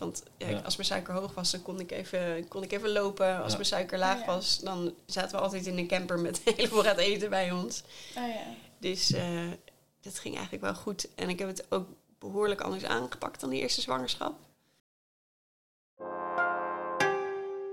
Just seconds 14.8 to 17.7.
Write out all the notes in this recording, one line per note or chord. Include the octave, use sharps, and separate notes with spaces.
F2 G#2 C5
F5
G4 G#5